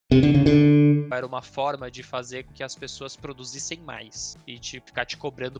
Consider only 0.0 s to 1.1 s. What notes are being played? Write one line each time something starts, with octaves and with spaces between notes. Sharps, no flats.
C3
D3
C#3
D3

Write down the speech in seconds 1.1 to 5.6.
era uma forma de fazer com que as pessoas produzissem mais. E tipo, ficar te cobrando